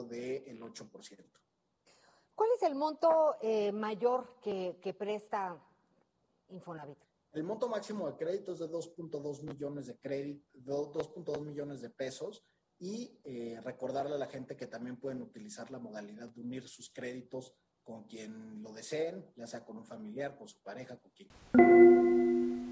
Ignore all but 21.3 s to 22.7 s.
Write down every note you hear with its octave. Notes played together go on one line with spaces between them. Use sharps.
B3 F4